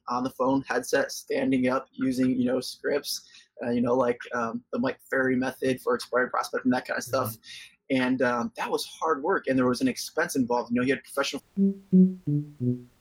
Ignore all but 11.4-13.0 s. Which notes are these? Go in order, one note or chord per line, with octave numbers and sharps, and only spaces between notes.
G3
F#3
D3
B2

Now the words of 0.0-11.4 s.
on the phone, headset, standing up, using you know scripts, uh, you know like um, the Mike Ferry method for expired prospect and that kind of stuff. Mm-hmm. And um, that was hard work, and there was an expense involved. You know, you had professional